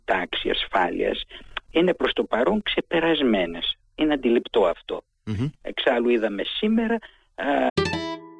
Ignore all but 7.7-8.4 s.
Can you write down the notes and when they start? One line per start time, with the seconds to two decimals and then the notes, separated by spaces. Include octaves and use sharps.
7.77 G4
7.85 A5
7.93 E4